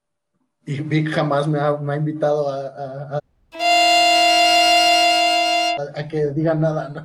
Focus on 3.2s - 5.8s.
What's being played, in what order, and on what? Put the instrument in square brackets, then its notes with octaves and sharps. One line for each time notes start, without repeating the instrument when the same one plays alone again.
[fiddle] E4 F5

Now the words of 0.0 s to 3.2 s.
y Vic jamás me ha, me ha invitado a, a-